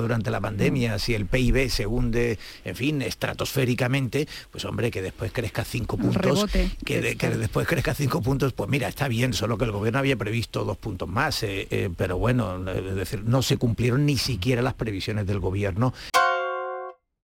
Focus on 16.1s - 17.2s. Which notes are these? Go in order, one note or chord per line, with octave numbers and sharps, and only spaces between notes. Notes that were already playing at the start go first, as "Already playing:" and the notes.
F#4 C5 F5 C#6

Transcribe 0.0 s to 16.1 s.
durante la Mm. pandemia, si el PIB se hunde, en fin, estratosféricamente, pues hombre, que después crezca cinco puntos, rebote. que, de- que después crezca cinco puntos, pues mira, está bien, solo que el gobierno había previsto dos puntos más, eh, eh, pero bueno, eh, es decir, no se cumplieron ni siquiera las previsiones del gobierno,